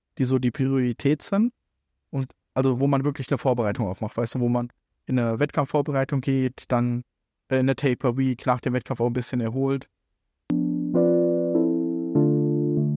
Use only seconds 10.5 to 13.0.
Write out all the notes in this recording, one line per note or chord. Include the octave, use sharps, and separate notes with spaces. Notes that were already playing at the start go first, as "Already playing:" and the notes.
Already playing: F3 B3 D4
F3 C4 F4 B4 D5
F3 C4 E4 A4
D3 A3 D4 F4 A4
D3 A3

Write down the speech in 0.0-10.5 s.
die so die Priorität sind und also wo man wirklich eine Vorbereitung aufmacht, weißt du, wo man in eine Wettkampfvorbereitung geht, dann äh, in eine Taper Week nach dem Wettkampf auch ein bisschen erholt